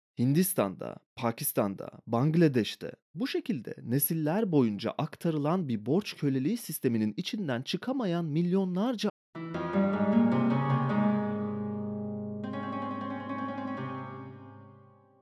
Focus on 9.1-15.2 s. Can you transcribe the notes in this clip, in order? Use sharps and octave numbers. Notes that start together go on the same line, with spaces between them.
E3 E4
F2 F3
G2 G3
G#2 G#3
A#2 A#3
C3 C4
C#3 C#4
C3 C4
G#2 G#3
C4
C#4
C4
C#4
C4
C#4
C4
C#4
C4
C#4
C4
C#4
C4
C#4
C3 C4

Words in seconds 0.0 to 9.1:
Hindistan'da, Pakistan'da, Bangladeş'te bu şekilde nesiller boyunca aktarılan bir borç köleliği sisteminin içinden çıkamayan milyonlarca